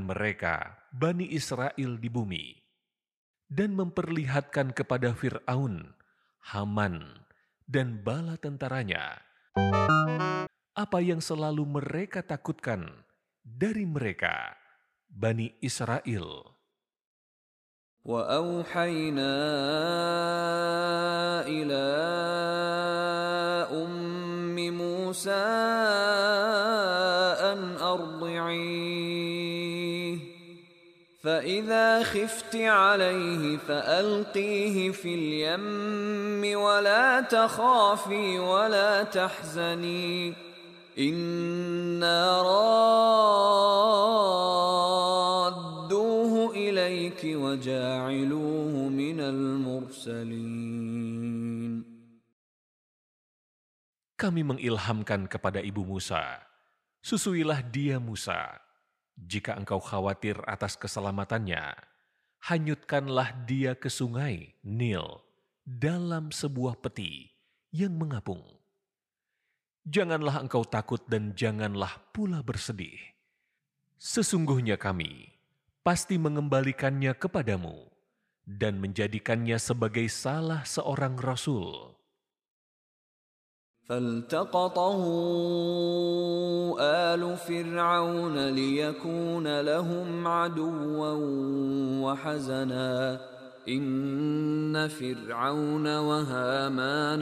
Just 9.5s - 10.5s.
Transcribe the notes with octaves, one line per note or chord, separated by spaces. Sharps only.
G2 G5
A4 D5 D#5
D#3 D#6 F6
B3
F#3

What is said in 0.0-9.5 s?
mereka, Bani Israel di bumi, dan memperlihatkan kepada Fir'aun, Haman, dan bala tentaranya